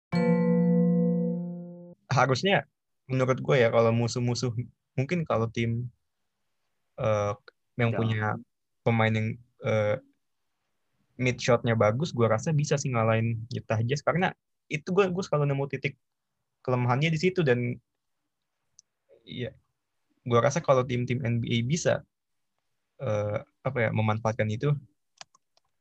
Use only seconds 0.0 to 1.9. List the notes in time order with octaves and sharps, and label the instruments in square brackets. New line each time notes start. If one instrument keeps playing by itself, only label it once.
[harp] F3 [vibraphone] A#3 B4